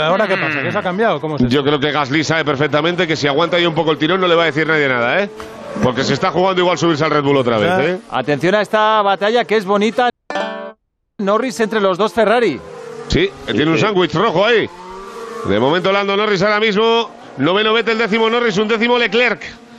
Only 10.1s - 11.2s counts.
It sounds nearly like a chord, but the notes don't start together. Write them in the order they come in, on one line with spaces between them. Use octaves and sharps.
D4 G3 A3